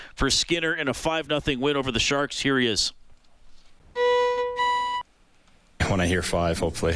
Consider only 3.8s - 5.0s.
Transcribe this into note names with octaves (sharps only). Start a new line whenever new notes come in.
B4
B5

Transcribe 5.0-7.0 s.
when I hear five, hopefully.